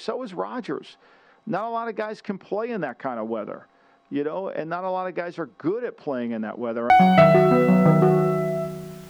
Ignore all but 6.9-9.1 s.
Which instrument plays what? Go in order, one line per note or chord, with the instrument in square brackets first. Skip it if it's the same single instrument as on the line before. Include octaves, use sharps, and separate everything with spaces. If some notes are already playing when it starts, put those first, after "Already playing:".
Already playing: [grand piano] F#5
[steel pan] F#3
[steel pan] D#3 [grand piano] E5
[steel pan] F#4
B3
F#3
D#3
F#4